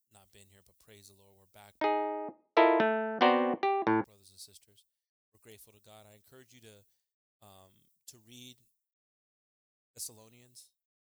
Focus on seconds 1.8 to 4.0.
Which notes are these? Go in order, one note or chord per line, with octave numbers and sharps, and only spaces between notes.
D#4 G#4
E4 F4 A4 A#4 D#5
A3
B3 C4 F#4 C5 D5 A#5
G4
A2